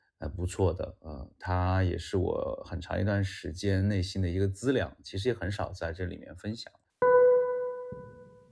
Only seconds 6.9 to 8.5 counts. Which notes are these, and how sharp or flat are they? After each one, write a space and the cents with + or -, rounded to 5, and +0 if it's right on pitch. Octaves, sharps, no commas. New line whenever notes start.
B4 +10